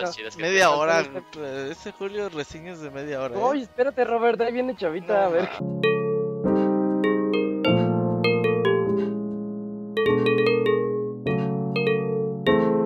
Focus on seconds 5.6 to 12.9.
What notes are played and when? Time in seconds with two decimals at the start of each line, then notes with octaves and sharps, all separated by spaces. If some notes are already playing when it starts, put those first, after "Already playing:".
Already playing: C#3 F3 G#3 C#4
5.84 A4
6.44 G3 C4 D#4 G4
7.04 G#4
7.34 A#4
7.64 A#2 F3 A3 C5
8.24 A#4
8.44 A4
8.65 G4
8.85 G#3 C#4 E4 G#4
9.97 A4
10.05 B2 G#3 B3 D4 G#4
10.26 A4
10.38 A4
10.47 A#4
10.66 G#4
11.26 C#3 F#3 A3 A4
11.76 A#4
11.87 A4
12.47 E3 A3 C4 G#4